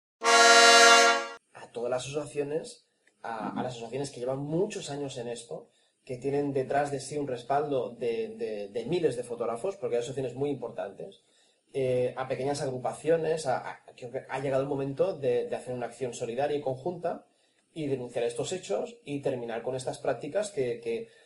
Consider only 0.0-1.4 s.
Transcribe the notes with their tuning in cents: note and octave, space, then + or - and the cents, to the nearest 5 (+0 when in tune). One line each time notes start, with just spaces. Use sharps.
A#3 +0 C#4 +0 F4 -40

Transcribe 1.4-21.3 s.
a todas las asociaciones, a, a las asociaciones que llevan muchos años en esto, que tienen detrás de sí un respaldo de, de- miles de fotógrafos, porque hay asociaciones muy importantes, eh, a pequeñas agrupaciones, a, creo que ha llegado el momento de, hacer una acción solidaria y conjunta y denunciar estos hechos y terminar con estas prácticas que